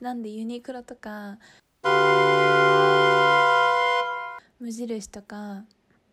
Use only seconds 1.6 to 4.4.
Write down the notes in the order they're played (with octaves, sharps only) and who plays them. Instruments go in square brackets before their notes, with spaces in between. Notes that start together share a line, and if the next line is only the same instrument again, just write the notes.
[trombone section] D3 F#4 G4 [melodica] B4 F5 C6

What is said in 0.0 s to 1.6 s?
なんでユニクロとか